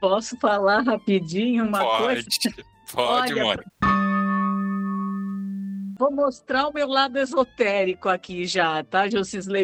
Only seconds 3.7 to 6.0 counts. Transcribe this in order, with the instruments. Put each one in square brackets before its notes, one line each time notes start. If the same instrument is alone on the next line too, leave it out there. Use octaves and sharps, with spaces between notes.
[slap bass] G3 [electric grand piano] C#6 D#6 A6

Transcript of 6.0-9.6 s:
vou mostrar o meu lado esotérico aqui já, tá, Josisley?